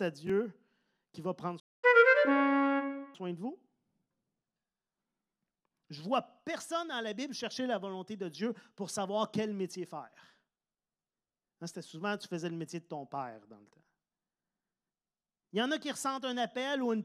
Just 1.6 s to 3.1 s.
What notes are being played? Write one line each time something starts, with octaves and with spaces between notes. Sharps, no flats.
B4
A#4
C5
D5
C#4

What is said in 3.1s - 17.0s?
soin de vous. Je vois personne dans la Bible chercher la volonté de Dieu pour savoir quel métier faire. Hein, c'était souvent, tu faisais le métier de ton père dans le temps. Il y en a qui ressentent un appel ou une